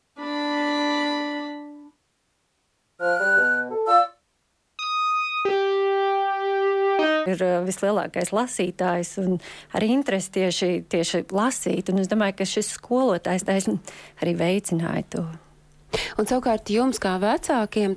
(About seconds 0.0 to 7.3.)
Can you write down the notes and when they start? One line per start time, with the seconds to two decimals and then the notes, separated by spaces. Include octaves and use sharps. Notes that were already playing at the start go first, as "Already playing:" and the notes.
0.19 D4 B5
3.00 F3 F6 F#6
3.20 G3
3.37 B2
3.70 A4
3.87 F4 D5 E6
4.79 D#6
5.45 G4
6.99 D#4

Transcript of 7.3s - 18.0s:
ir vislielākais lasītājs un ar interesi tieši, tieši lasīt. Un es domāju, ka šis skolotājs arī veicināja to. Un savukārt jums, kā vecākiem,